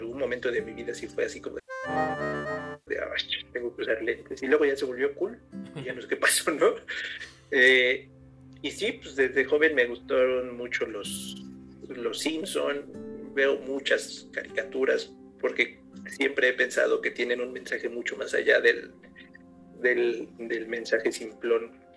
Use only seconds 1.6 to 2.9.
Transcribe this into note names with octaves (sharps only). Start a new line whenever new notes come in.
C5
F2 C3 D#3 D5
D#5
D5
D2 D3
D#5
D5
F2 D3 D#5
D5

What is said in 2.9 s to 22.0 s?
de, ah, tengo que usar lentes. Y luego ya se volvió cool y ya no sé qué pasó, ¿no? Eh, y sí, pues desde joven me gustaron mucho los, los Simpson, veo muchas caricaturas porque siempre he pensado que tienen un mensaje mucho más allá del, del, del mensaje simplón